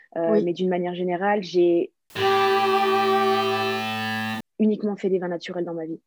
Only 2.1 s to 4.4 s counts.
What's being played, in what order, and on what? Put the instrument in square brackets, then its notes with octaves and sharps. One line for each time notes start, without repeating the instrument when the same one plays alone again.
[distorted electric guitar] A2 [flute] G4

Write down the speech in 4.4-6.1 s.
uniquement fait des vins naturels dans ma vie.